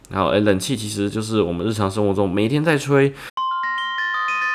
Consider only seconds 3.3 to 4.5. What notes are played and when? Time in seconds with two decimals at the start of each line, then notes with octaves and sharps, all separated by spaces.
3.37 C6
3.51 F6
3.63 A#6
3.78 G7
3.98 A6
4.14 D#6
4.28 D#7
4.42 A6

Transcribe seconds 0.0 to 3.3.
好，诶，冷气其实就是我们日常生活中每天在吹。